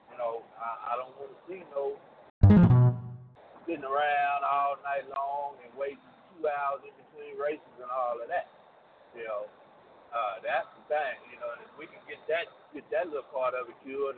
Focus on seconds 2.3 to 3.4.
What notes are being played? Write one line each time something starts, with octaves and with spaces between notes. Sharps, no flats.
G2
G#3
F3
A2
B2